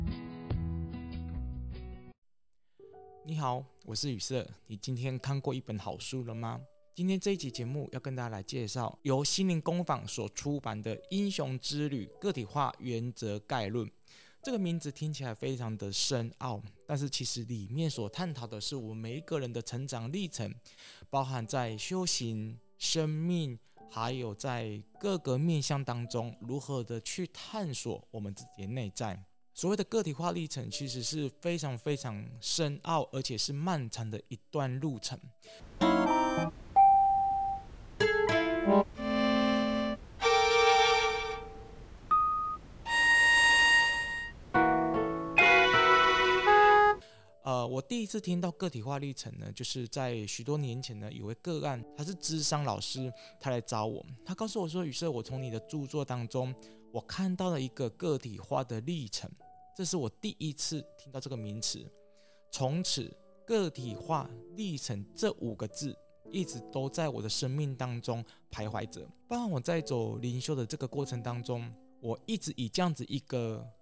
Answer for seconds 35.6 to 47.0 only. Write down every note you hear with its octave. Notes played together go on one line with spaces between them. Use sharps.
F#3 A#3 C#4 D#4 E4 C#5 F5 C6
C4 A5 A#5 D6 G6
E3 D#5
G5
G#4 A4
E4 F4
G3 G#3
A3 C4 D5
A4 A#4 G5 D6
D#6
A#5 A#6
E3 A#3 F#4
C#4 A4
F#4 A#4 B4 F5 G#5
E4 A#4 G5 E6
G#4